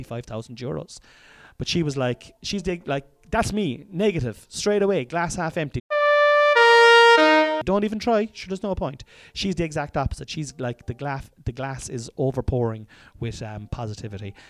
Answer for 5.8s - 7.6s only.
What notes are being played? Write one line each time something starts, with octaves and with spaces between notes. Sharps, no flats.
D5
A#4
D#4